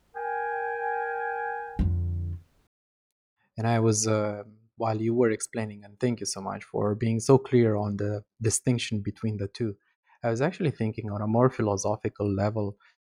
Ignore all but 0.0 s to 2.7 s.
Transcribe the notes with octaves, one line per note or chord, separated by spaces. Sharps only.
A#4 G5 G#5
F2 D3